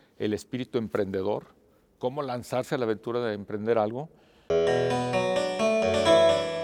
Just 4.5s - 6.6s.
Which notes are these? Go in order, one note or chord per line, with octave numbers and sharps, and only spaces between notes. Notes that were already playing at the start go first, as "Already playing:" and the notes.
Already playing: E2
B2
B3
F#3
D4
A3
F#2
D4
E3 E4
D4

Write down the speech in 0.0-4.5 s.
el espíritu emprendedor, cómo lanzarse a la aventura de emprender algo,